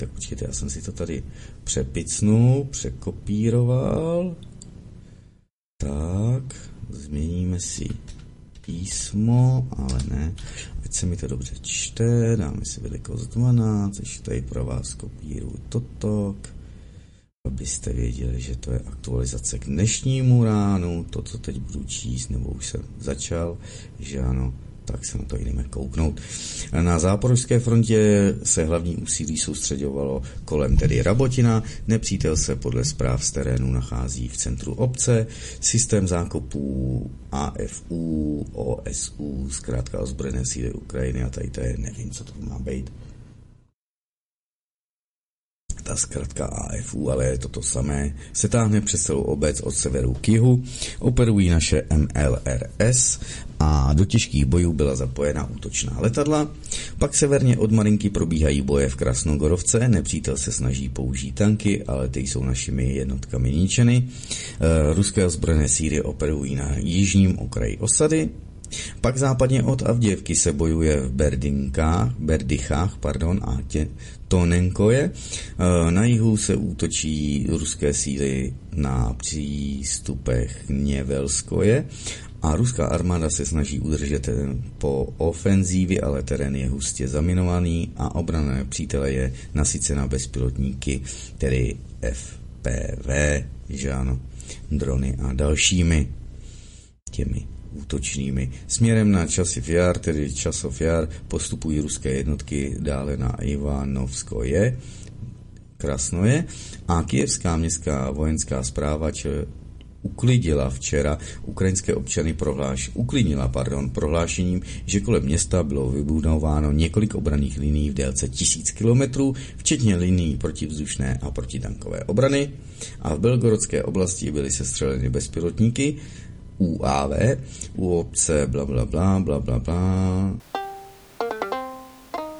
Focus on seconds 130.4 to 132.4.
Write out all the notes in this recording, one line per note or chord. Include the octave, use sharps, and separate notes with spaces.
G4
A#3
A3
G3
C4
F4
D#4